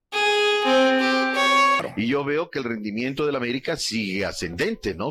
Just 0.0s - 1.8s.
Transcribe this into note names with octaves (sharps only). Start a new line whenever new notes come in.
G#4
C4
G4
C#5